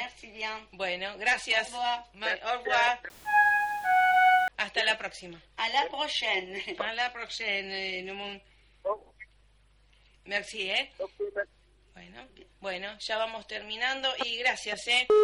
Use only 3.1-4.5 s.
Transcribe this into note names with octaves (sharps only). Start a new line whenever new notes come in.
G#5
F#5
F#5